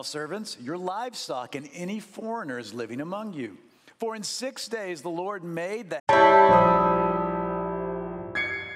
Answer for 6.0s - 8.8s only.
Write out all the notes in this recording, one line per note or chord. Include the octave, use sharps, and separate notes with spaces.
G3 E4 G4 C#5 A5
A#1 C5 D#6
G#6 C7 C#7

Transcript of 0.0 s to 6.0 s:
servants, your livestock, and any foreigners living among you. For in six days the Lord made the